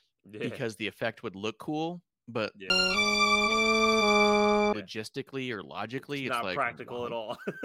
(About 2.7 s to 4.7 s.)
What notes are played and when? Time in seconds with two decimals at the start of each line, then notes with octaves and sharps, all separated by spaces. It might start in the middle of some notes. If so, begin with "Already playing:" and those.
Already playing: F#3 F6
2.94 G#3 D6
3.48 A3 D6
4.01 G#3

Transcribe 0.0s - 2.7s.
Yeah. because the effect would look cool, but Yeah.